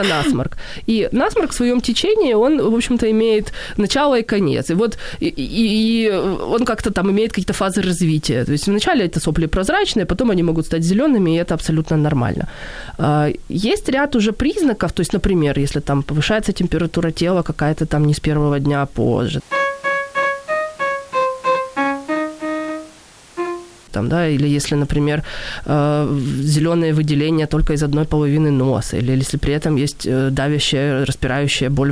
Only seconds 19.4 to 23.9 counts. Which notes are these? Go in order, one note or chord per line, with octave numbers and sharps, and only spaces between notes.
C#5
C#5
C#5
D#5
C#5
C5
C5
C#4
D#4
D#4
F4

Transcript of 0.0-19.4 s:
насморк. И насморк в своем течении, он, в общем-то, имеет начало и конец. И вот и, и он как-то там имеет какие-то фазы развития. То есть вначале это сопли прозрачные, потом они могут стать зелеными, и это абсолютно нормально. А, есть ряд уже признаков, то есть, например, если там повышается температура тела какая-то там не с первого дня, а позже,